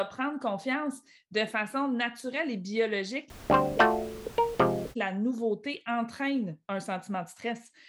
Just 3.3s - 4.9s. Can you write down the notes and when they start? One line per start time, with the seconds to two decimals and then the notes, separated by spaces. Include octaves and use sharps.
3.50 D2 G3 C4 C5
3.79 A3 F4 F#4 A4 D5
4.38 A#4
4.59 C3 F3 G#3